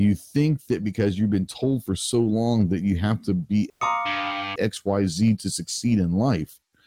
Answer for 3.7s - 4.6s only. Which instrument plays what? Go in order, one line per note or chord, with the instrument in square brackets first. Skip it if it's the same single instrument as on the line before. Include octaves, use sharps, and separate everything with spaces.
[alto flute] F5 [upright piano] A#5 C6 D#6 [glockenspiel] D6 C#7
[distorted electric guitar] G2